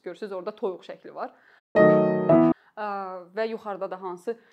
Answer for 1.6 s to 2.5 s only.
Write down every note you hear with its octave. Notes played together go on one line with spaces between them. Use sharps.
D#3 F#3 A3 D#5
E3 B3 E4 E5